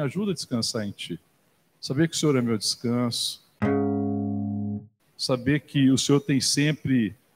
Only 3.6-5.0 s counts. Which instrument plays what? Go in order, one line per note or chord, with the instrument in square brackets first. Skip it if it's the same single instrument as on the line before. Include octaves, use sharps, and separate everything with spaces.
[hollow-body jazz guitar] G#2 C#3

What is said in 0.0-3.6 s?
ajuda a descansar em Ti. Saber que o Senhor é meu descanso,